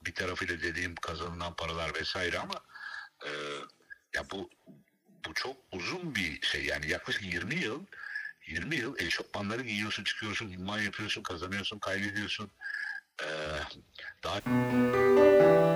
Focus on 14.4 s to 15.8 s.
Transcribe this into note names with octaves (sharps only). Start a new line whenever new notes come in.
B2
B3
G4
D4
E3